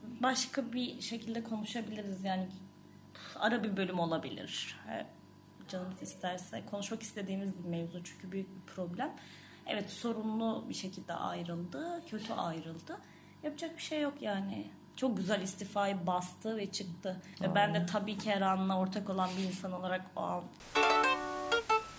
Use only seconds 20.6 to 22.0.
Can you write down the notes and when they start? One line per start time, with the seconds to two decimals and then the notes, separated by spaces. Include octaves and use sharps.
20.75 D4 F#4 A4 E5
20.83 F5
20.90 E5
21.03 C5
21.52 A#4
21.69 A4